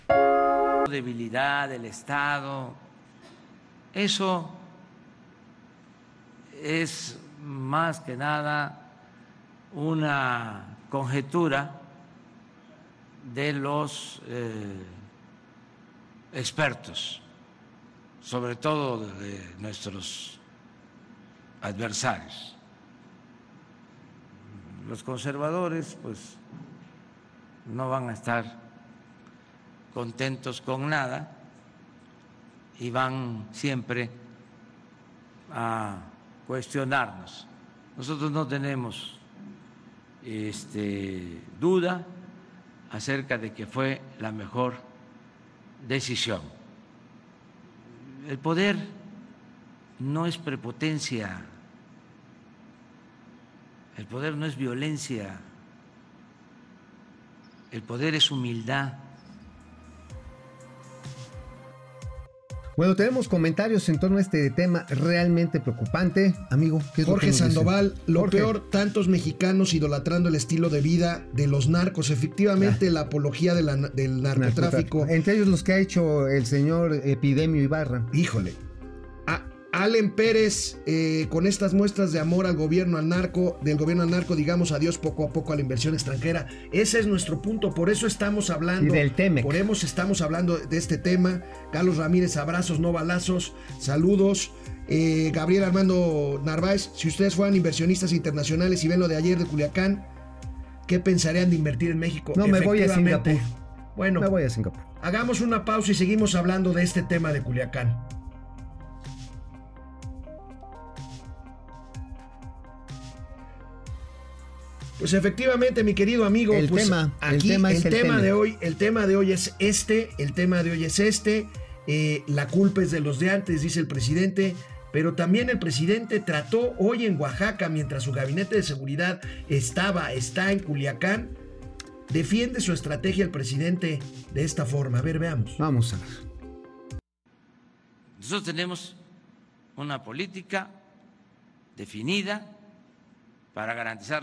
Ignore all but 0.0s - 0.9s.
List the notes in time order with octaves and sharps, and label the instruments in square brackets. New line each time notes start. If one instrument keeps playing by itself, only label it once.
[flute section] C#4 F4 G#4 [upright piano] C#5 F5